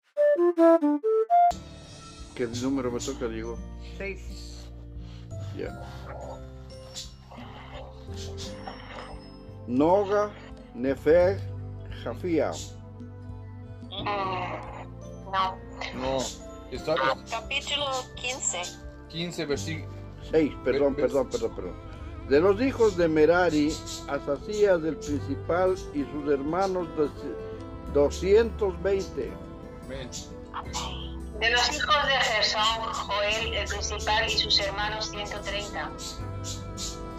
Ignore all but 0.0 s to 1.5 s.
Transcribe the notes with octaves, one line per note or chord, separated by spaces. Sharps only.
D5
F4
E4
D4
A4
F5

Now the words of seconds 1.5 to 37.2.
¿Qué número me toca, Diego? 6. Ya. Noga, Nefeg, Jafía. Mm, no, No, está Capítulo 15. 15 versículos. 6, perdón, perdón, perdón, perdón. De los hijos de Merari, Asasías del principal y sus hermanos de 220. Amén. de los hijos de Gersón, Joel el principal y sus hermanos 130.